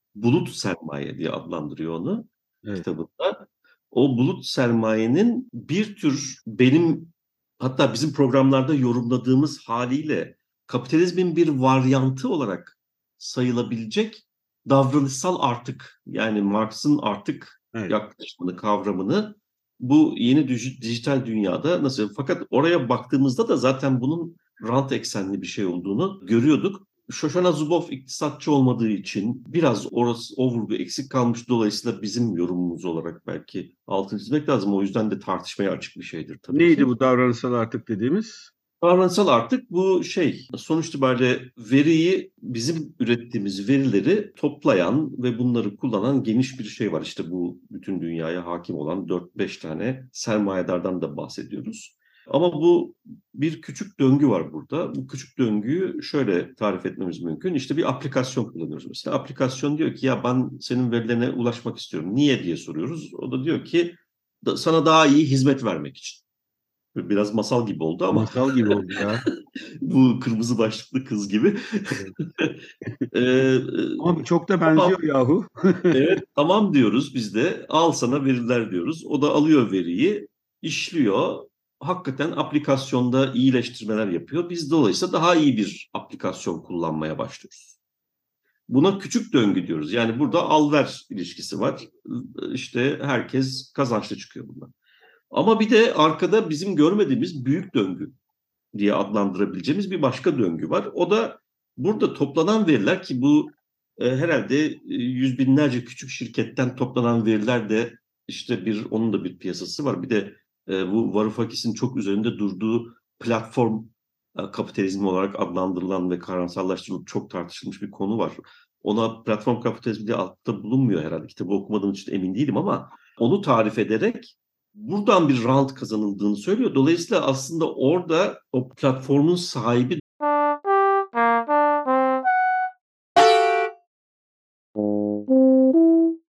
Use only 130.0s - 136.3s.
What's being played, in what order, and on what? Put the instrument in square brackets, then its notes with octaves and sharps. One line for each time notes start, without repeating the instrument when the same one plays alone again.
[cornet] D4
G4
A#3
D4
C4
F#5
[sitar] F#4 G4 A4 [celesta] F5
[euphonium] G#2
C4
E4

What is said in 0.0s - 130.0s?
bulut sermaye diye adlandırıyor onu evet. kitabında. O bulut sermayenin bir tür benim hatta bizim programlarda yorumladığımız haliyle kapitalizmin bir varyantı olarak sayılabilecek davranışsal artık yani Marx'ın artık evet. yaklaşımını, kavramını bu yeni dijital dünyada nasıl fakat oraya baktığımızda da zaten bunun rant eksenli bir şey olduğunu görüyorduk. Shoshana Zuboff iktisatçı olmadığı için biraz orası o vurgu eksik kalmış. Dolayısıyla bizim yorumumuz olarak belki altını çizmek lazım. O yüzden de tartışmaya açık bir şeydir tabii Neydi ki. bu davranışsal artık dediğimiz? Davranışsal artık bu şey sonuç itibariyle veriyi bizim ürettiğimiz verileri toplayan ve bunları kullanan geniş bir şey var. İşte bu bütün dünyaya hakim olan 4-5 tane sermayedardan da bahsediyoruz. Ama bu bir küçük döngü var burada. Bu küçük döngüyü şöyle tarif etmemiz mümkün. İşte bir aplikasyon kullanıyoruz mesela. Aplikasyon diyor ki ya ben senin verilerine ulaşmak istiyorum. Niye diye soruyoruz. O da diyor ki sana daha iyi hizmet vermek için. Biraz masal gibi oldu ama. Masal gibi oldu ya. bu kırmızı başlıklı kız gibi. ee, ama çok da benziyor tamam. yahu. evet tamam diyoruz biz de. Al sana veriler diyoruz. O da alıyor veriyi, işliyor. Hakikaten aplikasyonda iyileştirmeler yapıyor. Biz dolayısıyla daha iyi bir aplikasyon kullanmaya başlıyoruz. Buna küçük döngü diyoruz. Yani burada al-ver ilişkisi var. İşte herkes kazançlı çıkıyor bundan. Ama bir de arkada bizim görmediğimiz büyük döngü diye adlandırabileceğimiz bir başka döngü var. O da burada toplanan veriler ki bu e, herhalde e, yüz binlerce küçük şirketten toplanan veriler de işte bir onun da bir piyasası var. Bir de e, bu Varoufakis'in çok üzerinde durduğu platform e, kapitalizm olarak adlandırılan ve kavramsallaştırılıp çok tartışılmış bir konu var. Ona platform kapitalizmi diye altta bulunmuyor herhalde. Kitabı okumadığım için emin değilim ama onu tarif ederek buradan bir rant kazanıldığını söylüyor. Dolayısıyla aslında orada o platformun sahibi